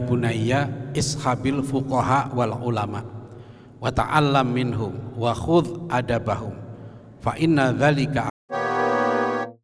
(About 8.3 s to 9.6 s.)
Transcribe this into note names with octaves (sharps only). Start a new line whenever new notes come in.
A#2 D#3 A#3 B3 G4 C#5